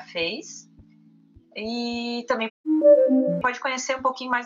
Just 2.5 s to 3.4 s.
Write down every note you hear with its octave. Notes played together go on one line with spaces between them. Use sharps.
D#4
D5
C5
C4
F3